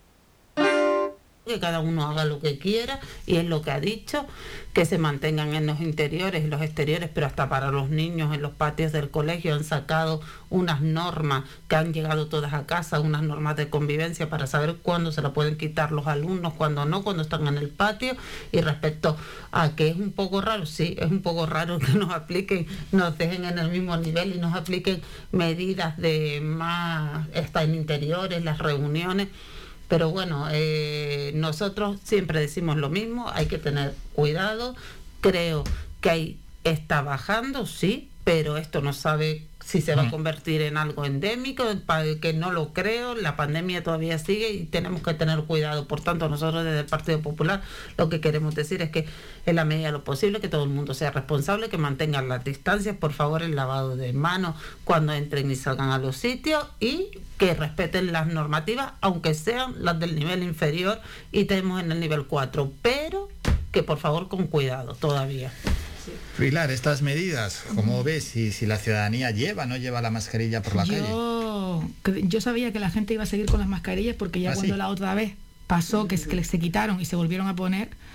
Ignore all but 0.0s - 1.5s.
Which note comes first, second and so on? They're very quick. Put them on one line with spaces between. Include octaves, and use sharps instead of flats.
D4 F4 G4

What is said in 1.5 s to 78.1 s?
que cada uno haga lo que quiera y es lo que ha dicho, que se mantengan en los interiores y los exteriores, pero hasta para los niños en los patios del colegio han sacado unas normas que han llegado todas a casa, unas normas de convivencia para saber cuándo se la pueden quitar los alumnos, cuándo no, cuando están en el patio. Y respecto a que es un poco raro, sí, es un poco raro que nos apliquen, nos dejen en el mismo nivel y nos apliquen medidas de más está en interiores, las reuniones. Pero bueno, eh, nosotros siempre decimos lo mismo, hay que tener cuidado. Creo que ahí está bajando, sí, pero esto no sabe si se va a convertir en algo endémico, que no lo creo, la pandemia todavía sigue y tenemos que tener cuidado. Por tanto, nosotros desde el Partido Popular lo que queremos decir es que en la medida de lo posible que todo el mundo sea responsable, que mantengan las distancias, por favor el lavado de manos cuando entren y salgan a los sitios y que respeten las normativas, aunque sean las del nivel inferior y tenemos en el nivel 4, pero que por favor con cuidado todavía. Pilar, estas medidas, ¿cómo ves? Si, si la ciudadanía lleva no lleva la mascarilla por la yo, calle. Yo sabía que la gente iba a seguir con las mascarillas porque ya ¿Ah, cuando la otra vez pasó que, que se quitaron y se volvieron a poner